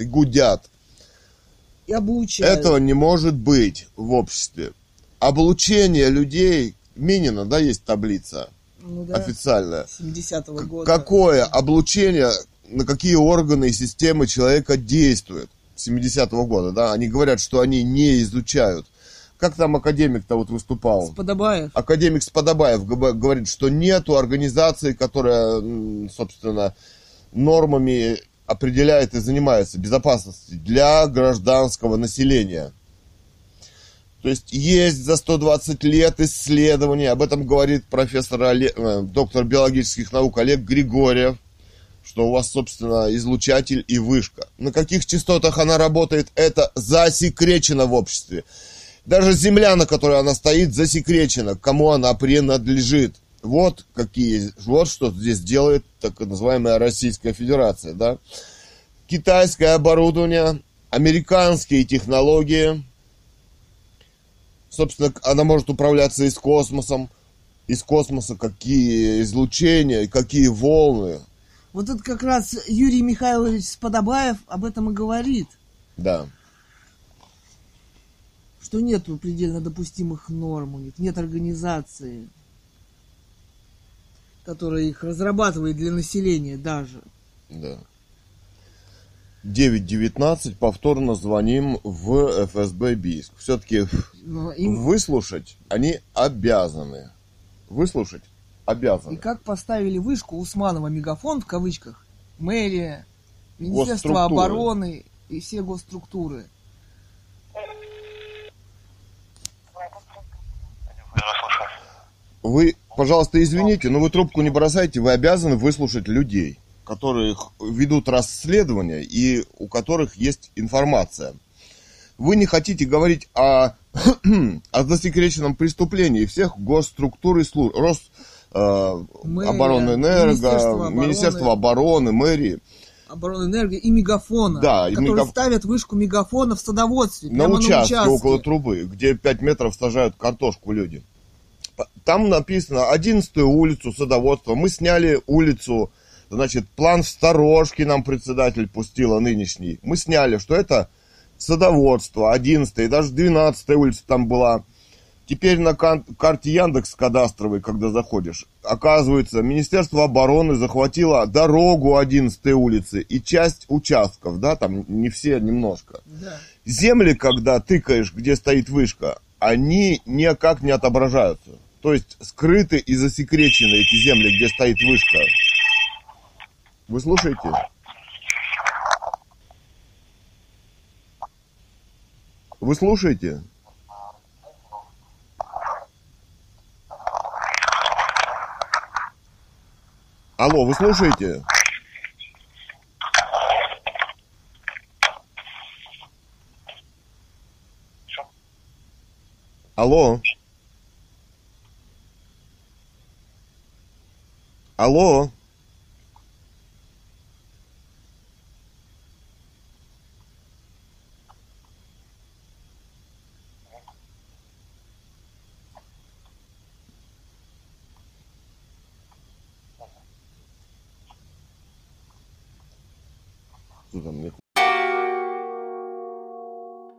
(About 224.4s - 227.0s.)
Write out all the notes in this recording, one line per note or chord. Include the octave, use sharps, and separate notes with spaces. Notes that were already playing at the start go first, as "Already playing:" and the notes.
A#3 F#4 G4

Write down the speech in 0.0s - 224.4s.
гудят. И облучают. Этого не может быть в обществе. Облучение людей, Минина, да, есть таблица ну, да, официальная. 70-го года. Какое облучение, на какие органы и системы человека действует с 70-го года, да? Они говорят, что они не изучают. Как там академик-то вот выступал? Сподобаев. Академик Сподобаев говорит, что нету организации, которая, собственно, нормами определяет и занимается безопасностью для гражданского населения. То есть есть за 120 лет исследований, об этом говорит профессор Оле- э, доктор биологических наук Олег Григорьев, что у вас, собственно, излучатель и вышка. На каких частотах она работает, это засекречено в обществе. Даже земля, на которой она стоит, засекречена, кому она принадлежит. Вот какие, вот что здесь делает так называемая Российская Федерация, да. Китайское оборудование, американские технологии. Собственно, она может управляться и с космосом, из космоса какие излучения, какие волны. Вот это как раз Юрий Михайлович Сподобаев об этом и говорит, Да, что нету предельно допустимых норм нет организации, которая их разрабатывает для населения даже. да. 9.19, повторно звоним в ФСБ Бийск. Все-таки им выслушать они обязаны. Выслушать. Обязаны. И как поставили вышку Усманова мегафон в кавычках, мэрия, Министерство обороны и все госструктуры. Вы, пожалуйста, извините, но вы трубку не бросайте, вы обязаны выслушать людей, которые ведут расследование и у которых есть информация. Вы не хотите говорить о, о засекреченном преступлении всех госструктур и служб, Рос, Мэрия, оборонэнерго, Министерство обороны. Министерство обороны, мэрии. Оборонэнерго и мегафона, Да, и которые мегаф- ставят вышку мегафона в садоводстве, на участке, на участке. около трубы, где 5 метров сажают картошку люди. Там написано 11 улицу садоводства. Мы сняли улицу, значит, план в сторожке нам председатель пустила нынешний. Мы сняли, что это садоводство, 11 и даже 12 улица там была. Теперь на карте Яндекс кадастровой, когда заходишь, оказывается, Министерство обороны захватило дорогу 11 улицы и часть участков, да, там не все, немножко. Да. Земли, когда тыкаешь, где стоит вышка, они никак не отображаются. То есть скрыты и засекречены эти земли, где стоит вышка. Вы слушаете? Вы слушаете? Алло, вы слушаете? Алло? Алло?